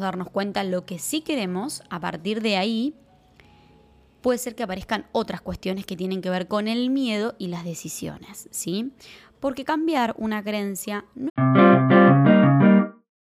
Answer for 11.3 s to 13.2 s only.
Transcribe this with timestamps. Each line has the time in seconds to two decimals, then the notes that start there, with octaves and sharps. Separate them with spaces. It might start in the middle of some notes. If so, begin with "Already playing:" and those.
11.38 C3
11.55 G3 C4 F4
11.72 C3
11.90 G3 C4 F4
12.08 C#3
12.25 G3 A#3 D#4
12.43 C#3
12.60 G3 A#3 D#4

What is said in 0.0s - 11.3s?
darnos cuenta lo que sí queremos, a partir de ahí puede ser que aparezcan otras cuestiones que tienen que ver con el miedo y las decisiones, ¿sí? Porque cambiar una creencia no